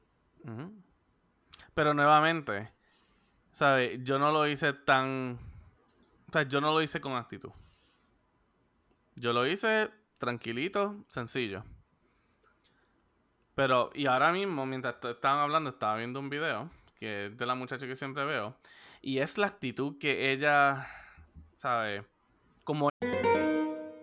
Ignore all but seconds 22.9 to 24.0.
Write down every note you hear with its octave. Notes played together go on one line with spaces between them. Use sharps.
B3
C5
A#4
D#4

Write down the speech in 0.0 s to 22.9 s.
Uh -huh. Pero nuevamente, ¿sabes? Yo no lo hice tan. O sea, yo no lo hice con actitud. Yo lo hice tranquilito, sencillo. Pero, y ahora mismo, mientras estaban hablando, estaba viendo un video que es de la muchacha que siempre veo. Y es la actitud que ella, ¿sabe? Como